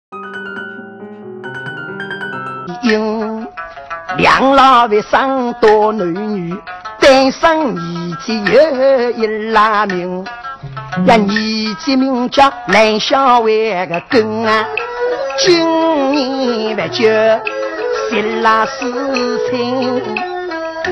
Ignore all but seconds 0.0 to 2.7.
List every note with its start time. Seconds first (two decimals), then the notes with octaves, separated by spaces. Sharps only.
0.12 G3 D#6
0.23 F#6
0.34 G3 F#6
0.46 F6
0.56 A2 F#6
0.78 A2
1.00 G#3
1.22 B2
1.44 C3 F#6
1.55 F#6
1.66 D#3 F#6
1.77 F6
1.88 G3
2.00 G6
2.11 G3 G6
2.21 F#6
2.32 C3 E6
2.46 E6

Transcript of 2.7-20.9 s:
英，两老为生多男女，单生儿子有一拉名。一儿子名叫蓝小伟个根啊，今年不久十拉四岁，